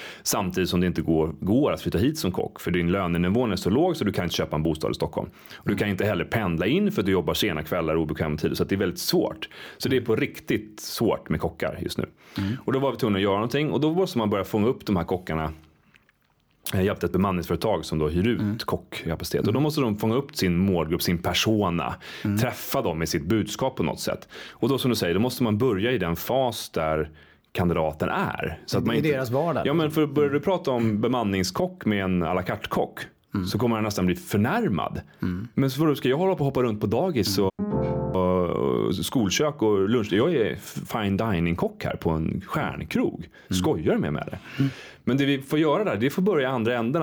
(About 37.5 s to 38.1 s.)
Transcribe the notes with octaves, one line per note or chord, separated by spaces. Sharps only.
G#3
D2 C3 F3 A3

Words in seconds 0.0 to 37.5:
Samtidigt som det inte går, går att flytta hit som kock. För din lönenivå är så låg så du kan inte köpa en bostad i Stockholm. Och du kan inte heller pendla in för att du jobbar sena kvällar och obekväma tider. Så det är väldigt svårt. Så det är på riktigt svårt med kockar just nu. Mm. Och då var vi tvungna att göra någonting och då måste man börja fånga upp de här kockarna jag hjälpte ett bemanningsföretag som då hyr ut mm. kockkapacitet. Och då mm. måste de fånga upp sin målgrupp, sin persona. Mm. Träffa dem med sitt budskap på något sätt. Och då som du säger, då måste man börja i den fas där kandidaten är. Så att man I inte, deras vardag? Ja, men för börjar du prata om bemanningskock med en à la carte-kock Mm. så kommer han nästan bli förnärmad. Mm. Men så ska jag hålla på och hoppa runt på dagis mm.